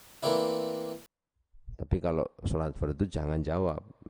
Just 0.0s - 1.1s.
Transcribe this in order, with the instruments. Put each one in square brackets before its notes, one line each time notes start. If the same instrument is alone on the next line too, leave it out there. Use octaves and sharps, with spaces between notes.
[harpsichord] E3 A3 A#3 C4 D4 E4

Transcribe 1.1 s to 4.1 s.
tapi kalau sholat fardu jangan jawab.